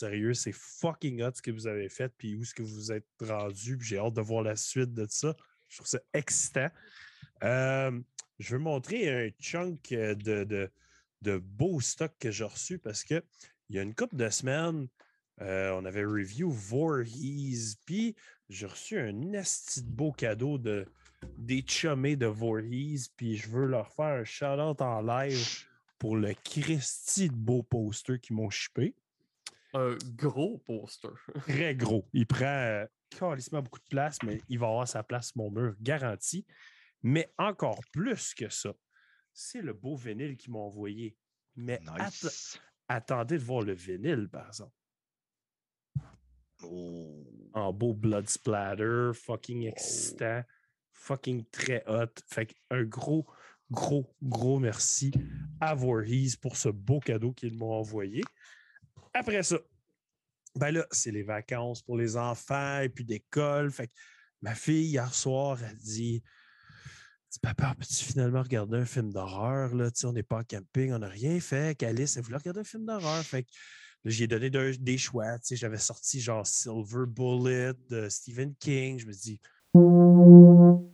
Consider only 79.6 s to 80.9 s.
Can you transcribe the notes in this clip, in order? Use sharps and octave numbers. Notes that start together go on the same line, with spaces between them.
F3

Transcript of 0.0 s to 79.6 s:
Sérieux, c'est fucking hot ce que vous avez fait. Puis où est-ce que vous êtes rendus. Puis j'ai hâte de voir la suite de ça. Je trouve ça excitant. Euh, je veux montrer un chunk de, de, de beau stock que j'ai reçu parce que il y a une couple de semaines, euh, on avait review Voorhees. Puis j'ai reçu un esti de beau cadeau de, des chummés de Voorhees. Puis je veux leur faire un shout-out en live pour le Christy de beau poster qu'ils m'ont shippé. Un gros poster. Très gros. Il prend euh, calissement beaucoup de place, mais il va avoir sa place mon mur, garanti. Mais encore plus que ça, c'est le beau vinyle qu'ils m'ont envoyé. Mais att- attendez de voir le vinyle, par exemple. Oh. En beau blood splatter, fucking excitant, fucking très hot. Fait que un gros, gros, gros merci à Voorhees pour ce beau cadeau qu'ils m'ont envoyé. Après ça, ben là, c'est les vacances pour les enfants et puis d'école. Fait que ma fille, hier soir, a dit Papa, peux-tu finalement regarder un film d'horreur? Là? On n'est pas en camping, on n'a rien fait. Qu'Alice, elle voulait regarder un film d'horreur. Fait que j'ai donné de- des choix. Tu sais, j'avais sorti genre Silver Bullet de Stephen King. Je me dis,